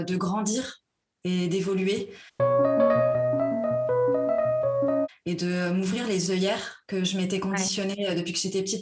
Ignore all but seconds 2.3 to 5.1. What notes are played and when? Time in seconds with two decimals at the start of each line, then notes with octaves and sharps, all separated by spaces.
2.40 B2 C#5
2.59 C#4
2.65 D#5
2.77 A#3 C#5
2.90 D#5
2.96 B2
3.15 B2 D#5
3.33 C#4
3.40 E5
3.52 A#3
3.64 D#5
3.71 B2
3.89 B2 B4
4.08 C#4
4.14 D#5
4.27 A#3 E5
4.38 D#5
4.45 B2
4.63 B2 C#5
4.82 C#4
4.88 D#5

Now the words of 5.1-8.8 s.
et de m'ouvrir les œillères que je m'étais conditionnée euh, depuis que j'étais petite.